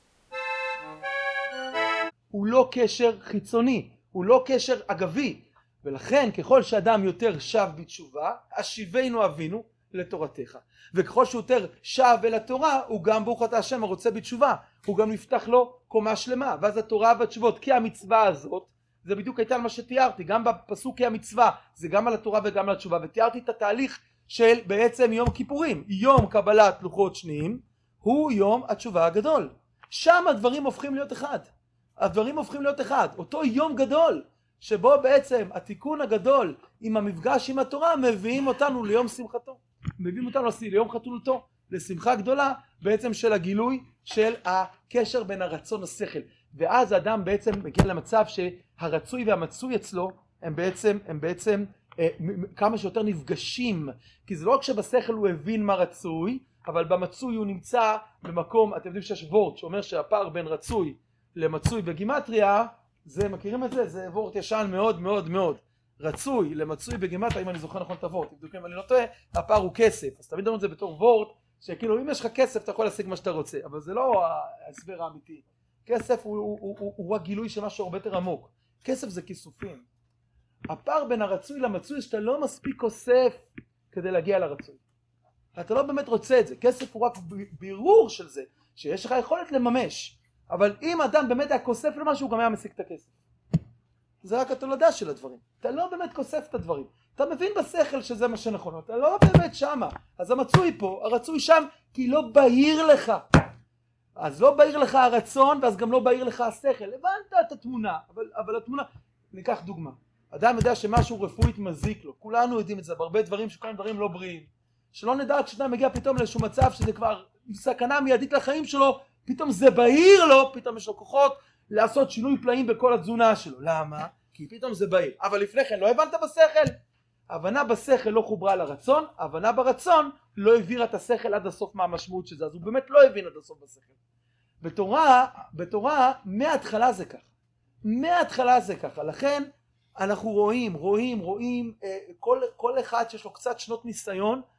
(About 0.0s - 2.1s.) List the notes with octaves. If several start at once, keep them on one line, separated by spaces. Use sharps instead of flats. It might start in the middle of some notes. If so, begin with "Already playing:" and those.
C5 A5 E6
D#3
C#5 G5
C4 F#6
A2 E4 A4 E5 B5 E6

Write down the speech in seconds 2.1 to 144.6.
הוא לא קשר חיצוני, הוא לא קשר אגבי. ולכן ככל שאדם יותר שב בתשובה, השיבנו אבינו לתורתך. וככל שהוא יותר שב אל התורה, הוא גם ברוך אתה השם הרוצה בתשובה, הוא גם יפתח לו קומה שלמה. ואז התורה והתשובות, כי המצווה הזאת זה בדיוק הייתה על מה שתיארתי, גם בפסוק המצווה, זה גם על התורה וגם על התשובה, ותיארתי את התהליך של בעצם יום כיפורים, יום קבלת לוחות שניים, הוא יום התשובה הגדול. שם הדברים הופכים להיות אחד. הדברים הופכים להיות אחד. אותו יום גדול, שבו בעצם התיקון הגדול עם המפגש עם התורה מביאים אותנו ליום שמחתו. מביאים אותנו ליום חתונתו, לשמחה גדולה בעצם של הגילוי של הקשר בין הרצון לשכל. ואז האדם בעצם מגיע למצב שהרצוי והמצוי אצלו הם בעצם, הם בעצם אה, כמה שיותר נפגשים כי זה לא רק שבשכל הוא הבין מה רצוי אבל במצוי הוא נמצא במקום אתם יודעים שיש וורט שאומר שהפער בין רצוי למצוי בגימטריה זה מכירים את זה? זה וורט ישן מאוד מאוד מאוד רצוי למצוי בגימטריה אם אני זוכר נכון את הוורט אם אני לא טועה הפער הוא כסף אז תמיד אומרים את זה בתור וורט שכאילו אם יש לך כסף אתה יכול להשיג מה שאתה רוצה אבל זה לא ההסבר האמיתי כסף הוא, הוא, הוא, הוא, הוא הגילוי של משהו הרבה יותר עמוק. כסף זה כיסופים. הפער בין הרצוי למצוי שאתה לא מספיק כוסף כדי להגיע לרצוי. אתה לא באמת רוצה את זה. כסף הוא רק בירור של זה, שיש לך יכולת לממש. אבל אם אדם באמת היה כוסף למשהו, הוא גם היה משיג את הכסף. זה רק התולדה של הדברים. אתה לא באמת כוסף את הדברים. אתה מבין בשכל שזה מה שנכון, אתה לא באמת שמה. אז המצוי פה, הרצוי שם, כי לא בהיר לך. אז לא בהיר לך הרצון ואז גם לא בהיר לך השכל. הבנת את התמונה, אבל, אבל התמונה, ניקח דוגמה. אדם יודע שמשהו רפואית מזיק לו, כולנו יודעים את זה בהרבה דברים שכולם דברים לא בריאים. שלא נדע כשאדם מגיע פתאום לאיזשהו מצב שזה כבר סכנה מיידית לחיים שלו, פתאום זה בהיר לו, פתאום יש לו כוחות לעשות שינוי פלאים בכל התזונה שלו. למה? כי פתאום זה בהיר. אבל לפני כן לא הבנת בשכל? הבנה בשכל לא חוברה לרצון, הבנה ברצון לא העבירה את השכל עד הסוף מה המשמעות של זה, אז הוא באמת לא הבין עד הסוף בשכל. בתורה, בתורה מההתחלה זה ככה. מההתחלה זה ככה. לכן אנחנו רואים, רואים, רואים, אה, כל, כל אחד שיש לו קצת שנות ניסיון,